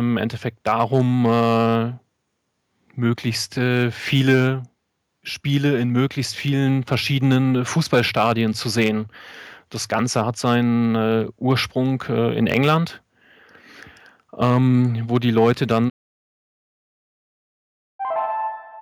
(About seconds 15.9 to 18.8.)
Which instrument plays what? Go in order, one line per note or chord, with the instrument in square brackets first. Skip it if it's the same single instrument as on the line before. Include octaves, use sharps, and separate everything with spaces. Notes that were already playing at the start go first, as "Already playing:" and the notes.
[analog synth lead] G5
C6
E5
A5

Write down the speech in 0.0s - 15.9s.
im Endeffekt darum, äh, möglichst äh, viele Spiele in möglichst vielen verschiedenen Fußballstadien zu sehen. Das Ganze hat seinen äh, Ursprung äh, in England, ähm, wo die Leute dann